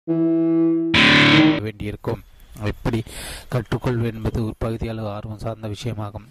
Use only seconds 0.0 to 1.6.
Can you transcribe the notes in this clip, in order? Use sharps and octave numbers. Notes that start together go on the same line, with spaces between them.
E3
D1 A2 D3
D#3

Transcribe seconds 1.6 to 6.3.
வேண்டியிருக்கும். எப்படி கற்றுக்கொள்வது என்பது ஒரு பகுதியால் ஆர்வம் சார்ந்த விஷயமாகும்.